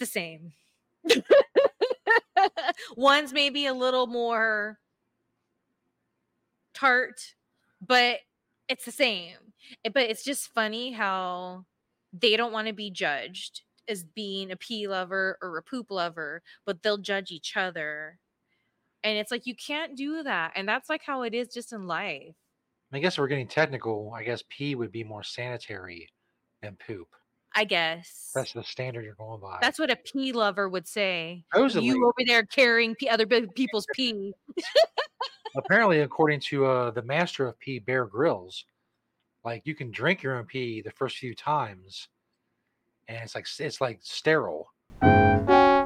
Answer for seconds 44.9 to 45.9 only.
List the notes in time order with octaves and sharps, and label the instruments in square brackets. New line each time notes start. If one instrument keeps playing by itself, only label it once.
[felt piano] F#1 G#2 [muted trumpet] G5
[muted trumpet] C#4 [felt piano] F#4 G5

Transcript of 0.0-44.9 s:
the same. One's maybe a little more tart, but it's the same. But it's just funny how they don't want to be judged as being a pee lover or a poop lover, but they'll judge each other. And it's like you can't do that. And that's like how it is just in life. I guess if we're getting technical. I guess pee would be more sanitary than poop. I guess that's the standard you're going by. That's what a pee lover would say. Supposedly, you over there carrying pee, other people's pee. apparently, according to uh, the master of pee, Bear Grylls, like you can drink your own pee the first few times, and it's like it's like sterile